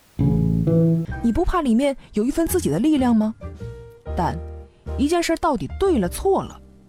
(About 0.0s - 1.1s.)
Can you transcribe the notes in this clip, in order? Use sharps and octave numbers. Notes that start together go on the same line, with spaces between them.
A1 C#3
E3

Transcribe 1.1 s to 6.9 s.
你不怕里面有一份自己的力量吗？但一件事到底对了错了，